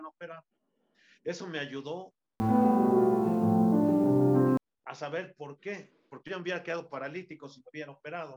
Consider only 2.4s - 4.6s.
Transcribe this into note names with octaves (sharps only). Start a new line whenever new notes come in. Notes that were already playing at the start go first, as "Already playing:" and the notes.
Already playing: A2
B3
G3
B2
F4
A3
F3
A2
A2
D4
G3
C3
F4
C4